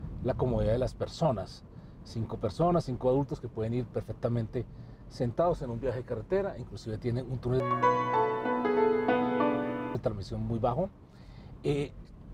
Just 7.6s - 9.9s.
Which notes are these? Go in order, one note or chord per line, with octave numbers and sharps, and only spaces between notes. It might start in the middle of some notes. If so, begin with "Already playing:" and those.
Already playing: B2 C#5 C#6
C#6
B4 B5
A4 A5
B3 B4
G#4
A4
B3 B4
D4 D5